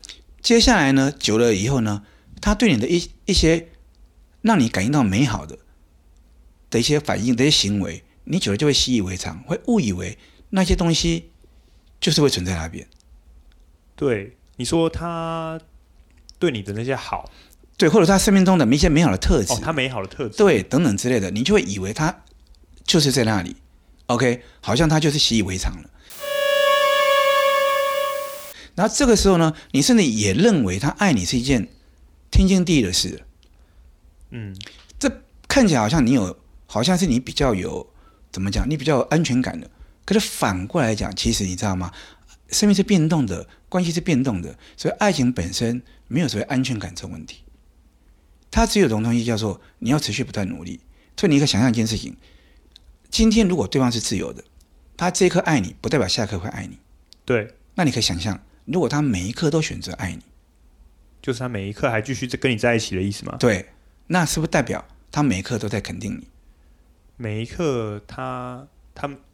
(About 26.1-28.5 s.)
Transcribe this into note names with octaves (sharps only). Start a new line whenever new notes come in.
C#5 D5